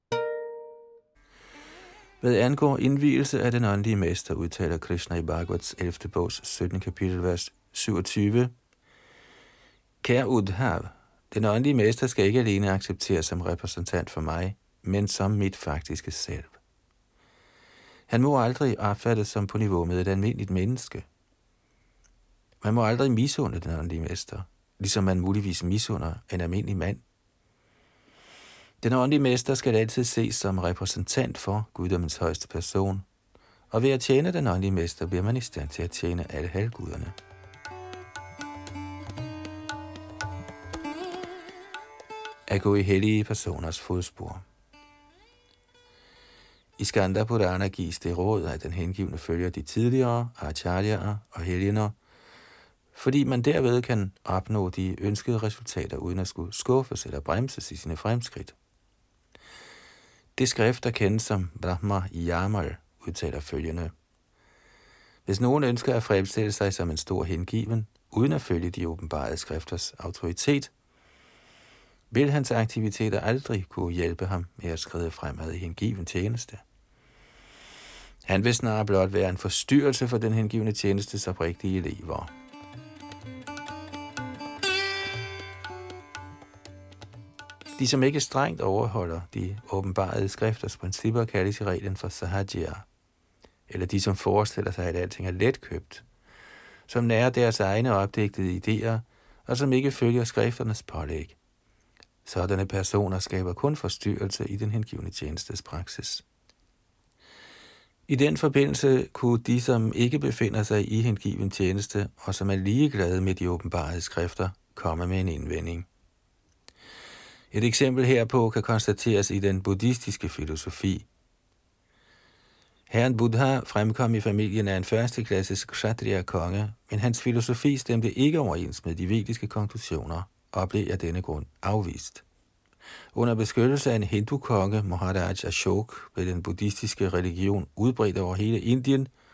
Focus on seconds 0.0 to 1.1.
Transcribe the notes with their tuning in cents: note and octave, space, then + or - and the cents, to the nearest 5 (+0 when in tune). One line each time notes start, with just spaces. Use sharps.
A#4 +0 D#5 -35